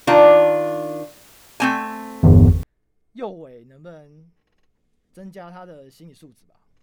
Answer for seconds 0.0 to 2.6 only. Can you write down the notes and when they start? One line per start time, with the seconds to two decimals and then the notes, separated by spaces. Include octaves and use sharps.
0.07 D#3 D4 F4
1.60 A3 C4 G#5
2.23 G1 E2